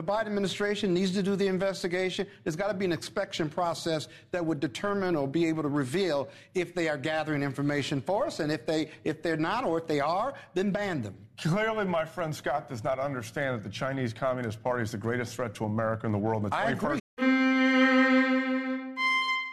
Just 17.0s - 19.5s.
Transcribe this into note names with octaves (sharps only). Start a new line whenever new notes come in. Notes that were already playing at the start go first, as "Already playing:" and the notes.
C4
C6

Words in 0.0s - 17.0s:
Biden administration needs to do the investigation. There's got to be an inspection process that would determine or be able to reveal if they are gathering information for us, and if they if they're not, or if they are, then ban them. Clearly, my friend Scott does not understand that the Chinese Communist Party is the greatest threat to America in the world in the 21st I agree.